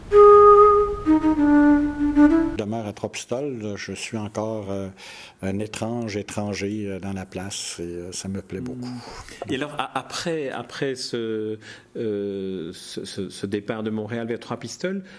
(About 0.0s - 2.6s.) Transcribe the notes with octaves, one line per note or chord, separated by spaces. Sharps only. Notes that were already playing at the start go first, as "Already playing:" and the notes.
G#4
D#4
D#4
D4
D4
D4
E4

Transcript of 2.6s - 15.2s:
demeure à Tropistol, je suis encore euh, un étrange étranger dans la place et ça me plaît beaucoup. Et alors, après, après ce, ce, départ de Montréal vers Trois-Pistoles,